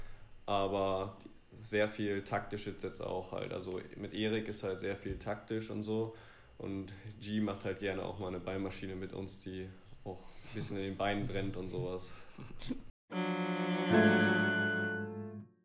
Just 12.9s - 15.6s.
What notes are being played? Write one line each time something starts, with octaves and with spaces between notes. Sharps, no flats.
F3 F#3 D4
G#2 G#3 A3 F4 F#6 G#6